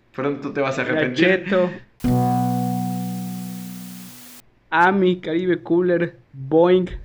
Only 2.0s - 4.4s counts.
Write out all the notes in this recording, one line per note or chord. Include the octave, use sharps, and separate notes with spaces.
B2 F#3 B3